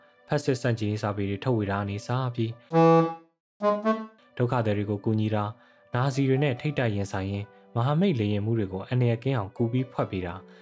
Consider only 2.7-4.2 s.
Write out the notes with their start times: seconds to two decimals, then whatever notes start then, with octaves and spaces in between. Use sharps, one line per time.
2.73 E3
3.62 G#3
3.85 A3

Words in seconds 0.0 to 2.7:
ဖက်စစ်စန့်ကျင်ရေးစာပေတွေထုတ်ဝေတာအနေစားပြီး